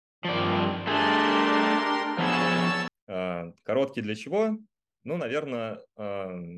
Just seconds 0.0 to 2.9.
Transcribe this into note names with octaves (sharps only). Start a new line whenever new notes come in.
G2 D#3 F3 C4 D5
A3 D4 G4 G#4 A#4 C6
F3 B3 G#4 C#5 A5 E6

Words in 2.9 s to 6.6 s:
А, короткий для чего? Ну, наверное, а,